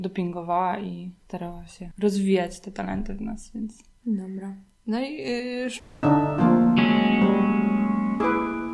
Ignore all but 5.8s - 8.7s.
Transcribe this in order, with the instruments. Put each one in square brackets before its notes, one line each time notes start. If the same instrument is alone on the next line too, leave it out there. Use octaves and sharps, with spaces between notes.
[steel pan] D3 D4 D#4 [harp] E5
[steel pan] F3 F4 [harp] A3 A#3
[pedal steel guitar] F#3 G#3 C#4
[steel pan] G3
[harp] E4 D6 [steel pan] G#4 B4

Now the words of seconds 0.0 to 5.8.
dopingowała i starała się rozwijać te talenty w nas, więc... Dobra. No i yy,